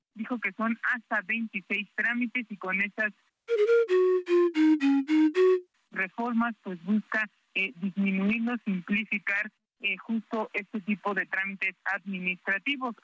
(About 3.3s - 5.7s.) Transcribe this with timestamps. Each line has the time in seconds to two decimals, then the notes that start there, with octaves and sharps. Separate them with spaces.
3.49 A#4
3.57 G#4
3.67 A#4
3.89 F#4
4.28 F4
4.55 D#4
4.81 C#4
5.08 D#4
5.35 F#4